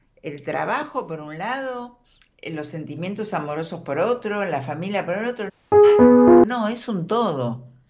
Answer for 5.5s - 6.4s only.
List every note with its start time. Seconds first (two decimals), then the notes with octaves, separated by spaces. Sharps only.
5.72 G#4
5.99 B3
6.27 F4